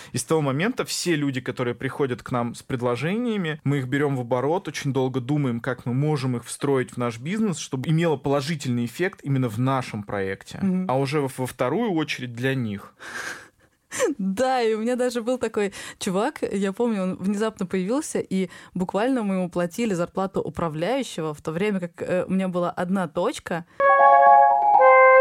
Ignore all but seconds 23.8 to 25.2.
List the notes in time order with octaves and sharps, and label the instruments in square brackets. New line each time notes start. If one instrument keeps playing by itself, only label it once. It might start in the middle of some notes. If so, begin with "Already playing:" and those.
Already playing: [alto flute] C#5
[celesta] G5
F5 G#5
F5 G#5
F5 G#5
A#5
G#5
[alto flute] C5 [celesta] G5 A#5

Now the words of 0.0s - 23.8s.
И с того момента все люди, которые приходят к нам с предложениями, мы их берем в оборот, очень долго думаем, как мы можем их встроить в наш бизнес, чтобы имело положительный эффект именно в нашем проекте. Mm-hmm. А уже во вторую очередь для них. Да, и у меня даже был такой чувак, я помню, он внезапно появился, и буквально мы ему платили зарплату управляющего, в то время как э, у меня была одна точка